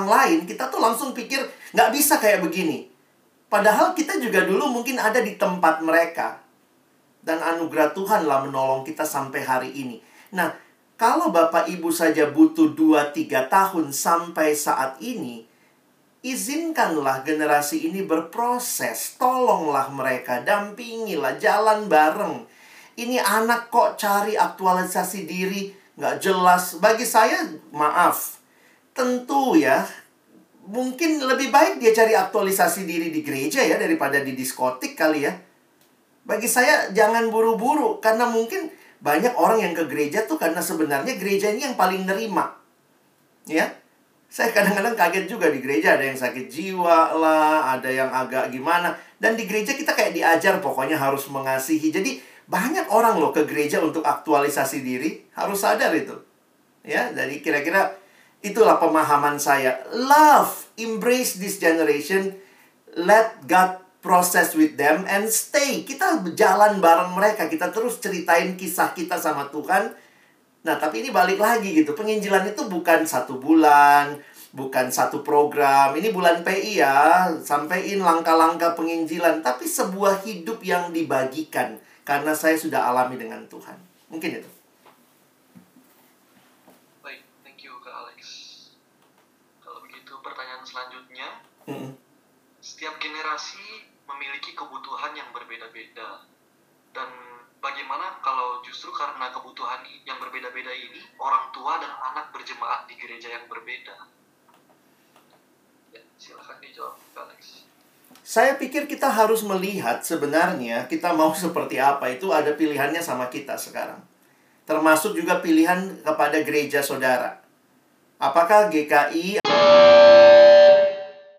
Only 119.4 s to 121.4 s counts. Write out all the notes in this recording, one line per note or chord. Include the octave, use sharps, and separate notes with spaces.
G#4 D5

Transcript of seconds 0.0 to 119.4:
lain, kita tuh langsung pikir, nggak bisa kayak begini. Padahal kita juga dulu mungkin ada di tempat mereka. Dan anugerah Tuhanlah menolong kita sampai hari ini. Nah, kalau Bapak Ibu saja butuh 2-3 tahun sampai saat ini, izinkanlah generasi ini berproses. Tolonglah mereka, dampingilah, jalan bareng. Ini anak kok cari aktualisasi diri, nggak jelas. Bagi saya, maaf, tentu ya mungkin lebih baik dia cari aktualisasi diri di gereja ya daripada di diskotik kali ya. Bagi saya jangan buru-buru karena mungkin banyak orang yang ke gereja tuh karena sebenarnya gereja ini yang paling nerima. Ya. Saya kadang-kadang kaget juga di gereja ada yang sakit jiwa lah, ada yang agak gimana. Dan di gereja kita kayak diajar pokoknya harus mengasihi. Jadi banyak orang loh ke gereja untuk aktualisasi diri, harus sadar itu. Ya, dari kira-kira Itulah pemahaman saya. Love, embrace this generation, let God process with them and stay. Kita jalan bareng mereka, kita terus ceritain kisah kita sama Tuhan. Nah, tapi ini balik lagi gitu. Penginjilan itu bukan satu bulan, bukan satu program. Ini bulan PI ya, sampaiin langkah-langkah penginjilan. Tapi sebuah hidup yang dibagikan. Karena saya sudah alami dengan Tuhan. Mungkin itu. selanjutnya mm-hmm. setiap generasi memiliki kebutuhan yang berbeda-beda dan bagaimana kalau justru karena kebutuhan yang berbeda-beda ini orang tua dan anak berjemaat di gereja yang berbeda? Ya, silahkan dijawab Alex. Saya pikir kita harus melihat sebenarnya kita mau seperti apa. Itu ada pilihannya sama kita sekarang. Termasuk juga pilihan kepada gereja saudara. Apakah GKI